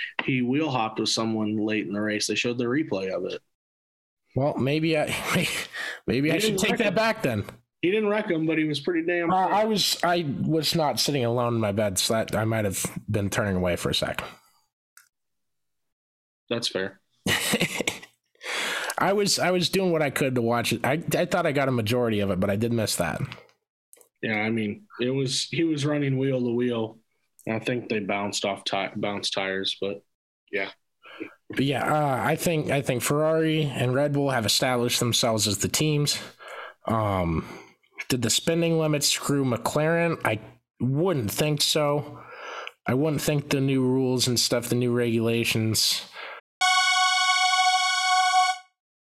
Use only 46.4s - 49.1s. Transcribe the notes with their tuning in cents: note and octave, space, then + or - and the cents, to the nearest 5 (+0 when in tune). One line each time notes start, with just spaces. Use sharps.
F#5 +0 C#6 +0